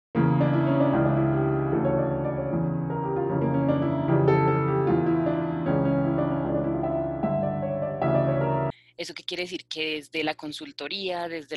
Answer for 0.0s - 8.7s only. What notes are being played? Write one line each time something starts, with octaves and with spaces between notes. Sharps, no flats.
E2 C#3 E3 A#3
D4
E4
C#4
D4
C#2 C#3 E3 E4
D4
E4
G4
D2 C#3 E3 A4
C#5
D5
D5
C#5
E2 C#3 E3
A#4
G4
F4
F2 C#3 E3 C#4
A#3
C#4
D4
E4
F2 C#3 E3 G4
A4
A4
G4
E2 E3 F4
E4
D4
C#2 C#3 E3 C#4
C#4
E4
D4
C#4
C#2 C#3 E3 C#4
D4
E4
F4
E5
G2 D3 E5
D5
C#5
D5
D2 C#3 E3 E5
D5
C#5
A#4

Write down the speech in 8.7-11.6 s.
¿Eso qué quiere decir? Que desde la consultoría, desde